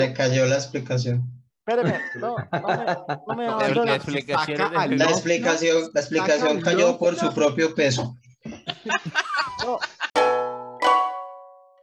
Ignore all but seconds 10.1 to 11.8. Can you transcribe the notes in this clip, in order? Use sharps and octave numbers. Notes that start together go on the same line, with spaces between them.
B2 A4 G#5
C#5 F#5 B5